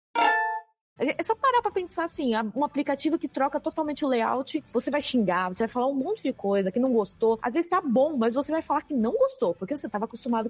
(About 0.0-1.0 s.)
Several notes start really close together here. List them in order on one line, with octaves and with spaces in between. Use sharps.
A#4 F5 A4 A5